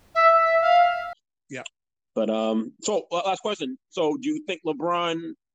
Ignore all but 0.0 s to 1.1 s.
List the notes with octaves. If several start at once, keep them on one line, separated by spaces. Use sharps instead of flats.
E5
E5
F5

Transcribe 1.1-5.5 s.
Yeah. But um, so uh, last question. So do you think LeBron,